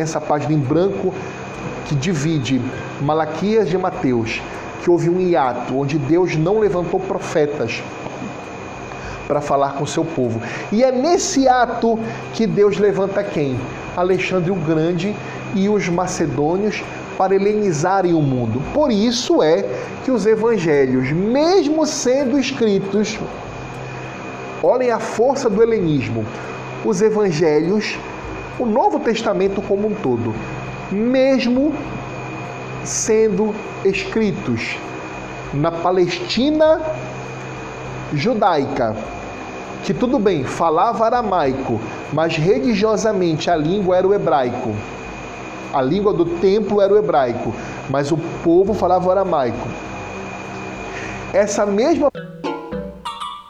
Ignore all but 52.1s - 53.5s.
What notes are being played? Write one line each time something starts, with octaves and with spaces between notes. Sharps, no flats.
E3 F#3
C#4 D4 E4 F4 A#4
B1 E3 G3
A#5 C#6 D6 E6
B5 C#6 D6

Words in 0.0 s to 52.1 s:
essa página em branco que divide Malaquias de Mateus, que houve um hiato onde Deus não levantou profetas para falar com o seu povo. E é nesse ato que Deus levanta quem? Alexandre o Grande e os macedônios para helenizarem o mundo. Por isso é que os evangelhos, mesmo sendo escritos, olhem a força do helenismo. Os evangelhos, o Novo Testamento como um todo, mesmo sendo escritos na Palestina judaica, que tudo bem, falava aramaico, mas religiosamente a língua era o hebraico. A língua do templo era o hebraico, mas o povo falava aramaico. Essa mesma